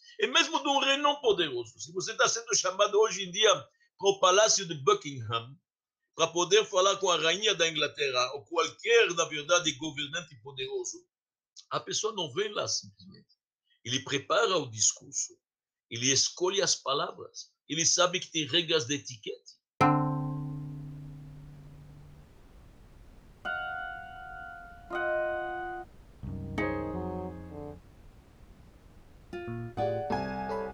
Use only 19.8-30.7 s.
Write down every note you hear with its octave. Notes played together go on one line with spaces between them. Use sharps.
D3 C4
F5 F#5
F4 D#5 F#5
C2 F#2 D#3
D#4 G#4 C5 C#5
F2 F#3
D3
F4
A#2
A2 F4 G4 G#4 D5 F#5
C2 A4 G#5
A4 C#5 B5